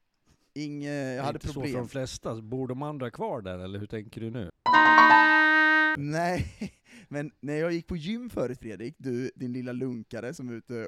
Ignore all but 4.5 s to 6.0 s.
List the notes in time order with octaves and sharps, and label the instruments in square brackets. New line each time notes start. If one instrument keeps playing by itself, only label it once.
[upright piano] B5
[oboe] D#4 [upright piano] A#5 C6
[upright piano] A#5 C6
B5 C#6
A5 B5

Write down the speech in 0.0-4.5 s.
Inge, jag Det är hade inte så för problem. de flesta. Bor de andra kvar där eller hur tänker du nu?